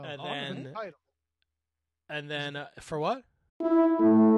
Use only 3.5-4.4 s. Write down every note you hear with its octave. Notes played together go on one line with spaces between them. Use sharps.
E4
A3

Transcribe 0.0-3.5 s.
And Oh, for the then- title. And then uh, for what?